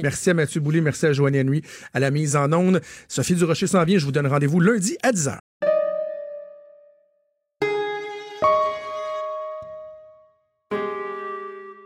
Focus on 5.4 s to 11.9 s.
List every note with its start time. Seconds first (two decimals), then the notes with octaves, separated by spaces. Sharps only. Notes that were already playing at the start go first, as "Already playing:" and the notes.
5.62 D5 D#5
7.62 G#4
8.42 D#5 C#6
10.71 G#3 G4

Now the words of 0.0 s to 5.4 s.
Merci à Mathieu Boulay, merci à Joanne Henry à la mise en onde. Sophie Durocher s'en vient. Je vous donne rendez-vous lundi à 10h.